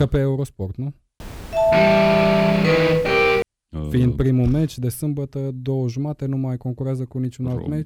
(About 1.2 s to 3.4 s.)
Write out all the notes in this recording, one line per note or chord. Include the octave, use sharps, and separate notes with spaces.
E5 A5
E2 G3
D#3 E3 B4
C2 G4 A#4